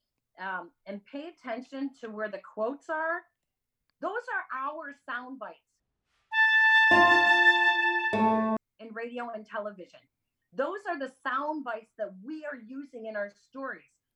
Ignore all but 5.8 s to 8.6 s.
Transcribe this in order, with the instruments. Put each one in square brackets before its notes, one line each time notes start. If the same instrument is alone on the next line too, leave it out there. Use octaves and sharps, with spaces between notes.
[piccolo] A5
[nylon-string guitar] F4
A3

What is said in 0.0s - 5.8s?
um, and pay attention to where the quotes are, those are our sound bites